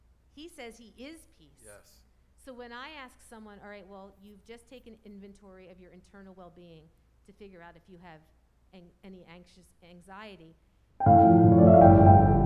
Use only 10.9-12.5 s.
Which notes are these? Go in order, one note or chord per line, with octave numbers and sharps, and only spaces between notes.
G5
A2 F5
F3
A2
C#5
D5
A2 E5
F5
G1 G5
G1
G5
G1